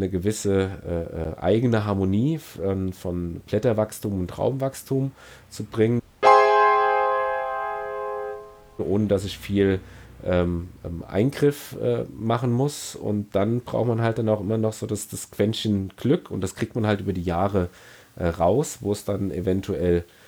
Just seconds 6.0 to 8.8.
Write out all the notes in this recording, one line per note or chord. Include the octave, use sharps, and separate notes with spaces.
G#4 C5 E5 G5 G#5 C6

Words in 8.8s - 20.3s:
ohne dass ich viel ähm, ähm, Eingriff äh, machen muss. Und dann braucht man halt dann auch immer noch so das, das Quäntchen Glück und das kriegt man halt über die Jahre äh, raus, wo es dann eventuell